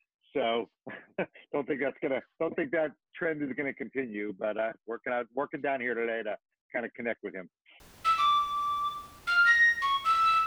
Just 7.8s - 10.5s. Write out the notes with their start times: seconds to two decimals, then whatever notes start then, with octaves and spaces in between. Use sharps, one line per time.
8.05 E6
8.18 D6
9.27 F6
9.46 A#6
9.82 C#6
10.05 E6